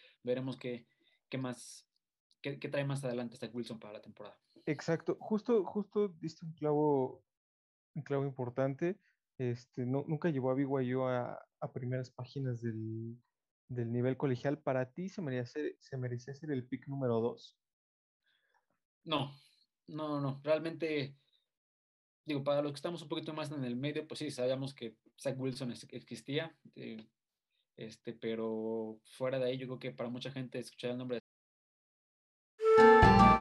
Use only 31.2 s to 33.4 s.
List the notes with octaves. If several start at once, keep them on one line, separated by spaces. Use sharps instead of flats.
A4
A#3 C4 A5
A#1 G2 D3 G3 G4
D#3 A3 A#3 G5 D6